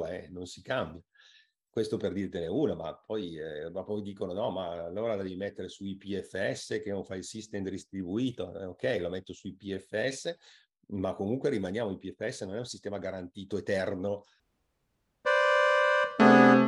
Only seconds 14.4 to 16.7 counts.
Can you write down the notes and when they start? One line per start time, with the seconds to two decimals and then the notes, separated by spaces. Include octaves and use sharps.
15.26 B4 C5 D5
16.20 C3 A3 B3 D4 G#4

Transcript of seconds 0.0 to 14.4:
è, non si cambia. Questo per dirtene una, ma poi, eh, ma poi dicono no, ma allora la devi mettere su IPFS che non fa il system distribuito. Eh, ok, lo metto su IPFS, ma comunque rimaniamo IPFS, non è un sistema garantito eterno.